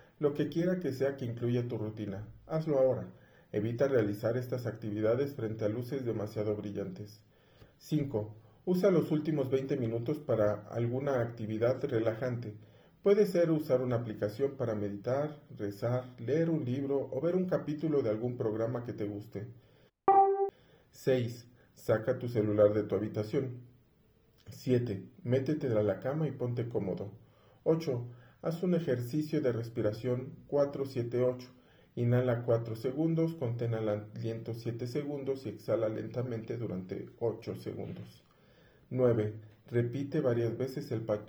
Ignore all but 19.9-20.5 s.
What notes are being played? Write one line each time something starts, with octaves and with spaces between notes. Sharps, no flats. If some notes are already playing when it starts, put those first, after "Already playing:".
G4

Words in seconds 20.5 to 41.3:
6. Saca tu celular de tu habitación. 7. Métete a la cama y ponte cómodo. 8. Haz un ejercicio de respiración 4-7-8. Inhala 4 segundos, contén el aliento 7 segundos y exhala lentamente durante 8 segundos. 9. Repite varias veces el,